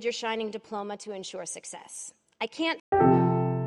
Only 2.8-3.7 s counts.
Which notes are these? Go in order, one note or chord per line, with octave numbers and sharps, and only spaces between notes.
G4
C3 F3 A4